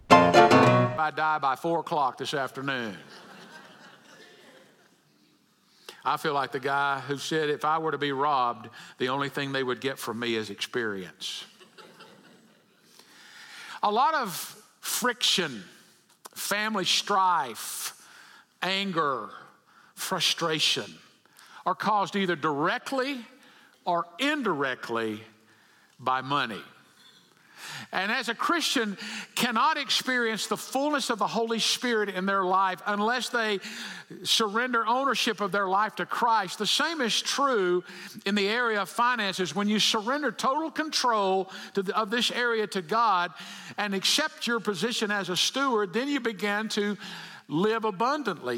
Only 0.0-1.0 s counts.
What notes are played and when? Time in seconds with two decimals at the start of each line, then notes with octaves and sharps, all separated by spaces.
0.11 F2 A#2 F5 A5 C6
0.34 A3 A#3 F4 D5
0.51 G#2 C3 A3 B3
0.63 B2 F#3